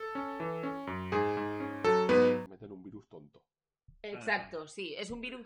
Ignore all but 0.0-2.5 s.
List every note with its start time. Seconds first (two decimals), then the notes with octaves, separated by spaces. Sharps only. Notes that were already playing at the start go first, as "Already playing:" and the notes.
Already playing: A4
0.15 C#4
0.40 E3
0.63 C#4
0.87 F#2
1.12 G#2 G#4
1.37 G#2
1.60 C#4
1.84 F#3 A4
2.09 G#2 B3 B4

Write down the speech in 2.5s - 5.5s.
meten un virus tonto. Exacto, sí, es un virus